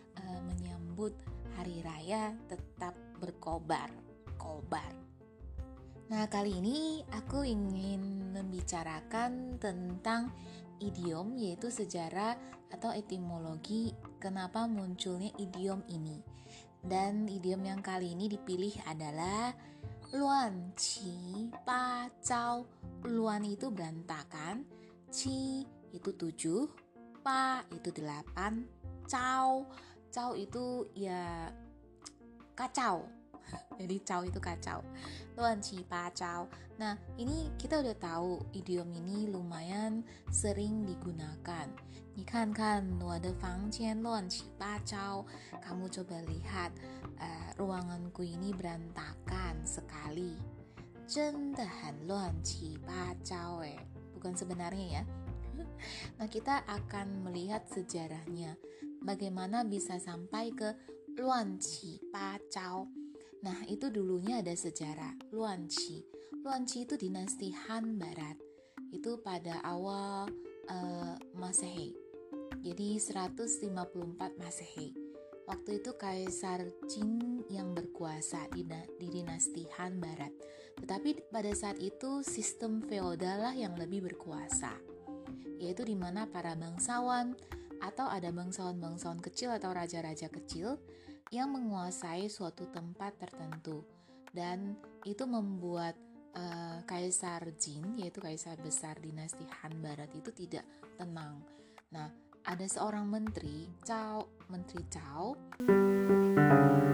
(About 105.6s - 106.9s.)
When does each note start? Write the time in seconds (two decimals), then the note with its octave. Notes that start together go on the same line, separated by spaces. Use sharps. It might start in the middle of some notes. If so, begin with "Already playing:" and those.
Already playing: B3
105.68 G3
106.09 G3
106.37 D3
106.50 C#3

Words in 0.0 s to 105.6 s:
eh, menyambut hari raya tetap berkobar kobar. Nah kali ini aku ingin membicarakan tentang idiom yaitu sejarah atau etimologi kenapa munculnya idiom ini. Dan idiom yang kali ini dipilih adalah luan qi pa cao. Luan itu berantakan, qi itu tujuh, pa itu delapan, cao. Cao itu ya kacau. Jadi cao itu kacau. Luan qi pa cao. Nah, ini kita udah tahu idiom ini lumayan sering digunakan. Ni kan kan, luar de fang qian luan qi pa cao. Kamu coba lihat uh, ruanganku ini berantakan sekali. eh bukan sebenarnya ya. Nah, kita akan melihat sejarahnya. Bagaimana bisa sampai ke luan qi pa cao. Nah, itu dulunya ada sejarah Luan Qi. Luan Qi itu dinasti Han Barat. Itu pada awal uh, Masehi. Jadi 154 Masehi. Waktu itu Kaisar Qin yang berkuasa di, di dinasti Han Barat. Tetapi pada saat itu sistem feodal lah yang lebih berkuasa. Yaitu di mana para bangsawan atau ada bangsawan-bangsawan kecil atau raja-raja kecil yang menguasai suatu tempat tertentu dan itu membuat uh, Kaisar Jin yaitu Kaisar besar dinasti Han Barat itu tidak tenang. Nah, ada seorang menteri Cao, menteri Cao